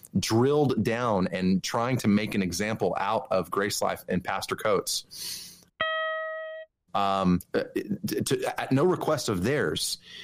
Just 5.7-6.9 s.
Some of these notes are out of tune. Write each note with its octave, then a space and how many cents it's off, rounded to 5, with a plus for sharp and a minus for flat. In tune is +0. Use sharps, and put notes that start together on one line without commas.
D#5 +40